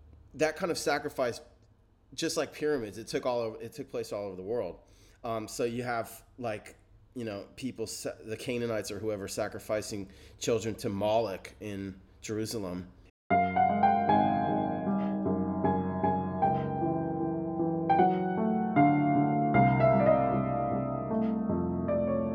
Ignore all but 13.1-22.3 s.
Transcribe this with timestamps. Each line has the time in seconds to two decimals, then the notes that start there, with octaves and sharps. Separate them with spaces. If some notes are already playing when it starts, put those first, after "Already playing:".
13.30 F#2 F5
13.56 F#5
13.69 G#3
13.83 G5
14.08 G#1 G#5
14.47 G#1
14.86 G3
15.25 F#2
15.64 F#2 G#5
16.03 F#2 G#5
16.42 C#2 G5
16.81 E3
17.20 E3
17.59 E3
17.90 G5
17.99 F#3 F#5
18.37 A3
18.76 D3 F5
19.15 D3
19.54 C2 F5
19.80 E5
19.93 G3
20.00 D5
20.06 D#5
20.32 C2
20.71 C2
21.10 A3
21.49 F2
21.88 F2 D5
22.07 C#5